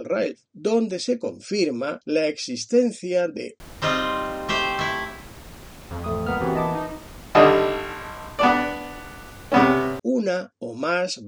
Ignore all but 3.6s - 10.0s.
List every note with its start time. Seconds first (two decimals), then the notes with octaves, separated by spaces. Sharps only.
3.82 G3 C4 D#4 F4
4.49 A3 G4 C5 G5
4.79 A3 E4
5.91 F2
6.04 A1 A3 D#6
6.26 C#2 A#3 B3 F6
6.41 E3 C4 F#4 G4
6.55 D#5 A5 D6
6.75 D#4
7.35 G#1 D3 G3 D#5
8.39 B3 D4 D5
9.52 C3 B3 C#4